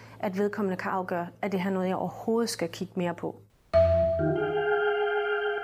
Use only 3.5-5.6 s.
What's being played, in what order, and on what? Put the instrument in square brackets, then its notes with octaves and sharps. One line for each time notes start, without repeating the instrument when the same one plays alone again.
[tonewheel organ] F2 [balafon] E5
[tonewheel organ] D#3 F4 G4
G#4 F5 G5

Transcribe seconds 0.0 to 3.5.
at vedkommende kan afgøre, at det her er noget, jeg overhovedet skal kigge mere på,